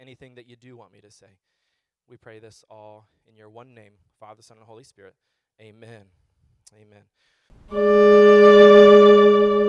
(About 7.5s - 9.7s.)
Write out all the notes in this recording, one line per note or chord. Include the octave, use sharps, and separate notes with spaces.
G#3 D5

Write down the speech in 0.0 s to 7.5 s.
anything that you do want me to say. We pray this all in your one name, Father, Son, and Holy Spirit. Amen. Amen.